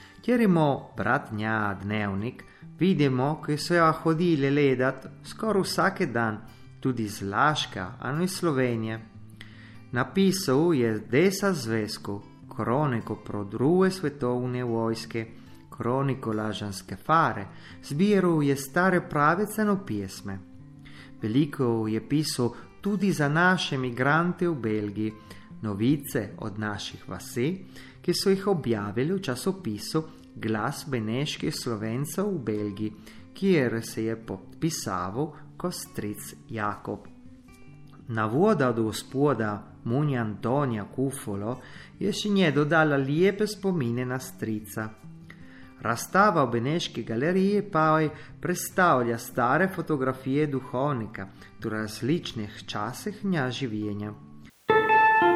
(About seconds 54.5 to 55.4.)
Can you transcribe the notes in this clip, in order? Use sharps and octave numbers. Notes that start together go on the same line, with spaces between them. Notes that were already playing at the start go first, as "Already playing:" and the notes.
A4
A5
F4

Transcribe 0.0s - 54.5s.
Ker imamo brat nja dnevnik, vidimo, ki so jo hodili ledat skoraj vsak dan, tudi z Laška, ali iz Slovenije. Napisal je desa zvezku, kroniko pro druge svetovne vojske, kroniko lažanske fare, zbiral je stare pravice no pisme. Veliko je pisal tudi za naše migrante v Belgiji, novice od naših vasi, ki so jih objavili v časopisu Glas Beneških Slovencev v Belgiji, kjer se je podpisal Kostric Jakob. Na voda od gospoda Munja Antonija Kufolo je še nje dodala lepe spomine na strica. Razstava v Beneški galeriji pa je predstavlja stare fotografije duhovnika v različnih časih nja življenja.